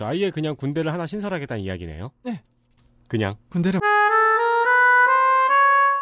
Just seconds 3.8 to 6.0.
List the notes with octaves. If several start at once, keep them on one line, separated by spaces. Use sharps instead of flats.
G#4
A4
A#4
B4
C5
C#5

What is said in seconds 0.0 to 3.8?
아예 그냥 군대를 하나 신설하겠다는 이야기네요. 네. 그냥. 군대를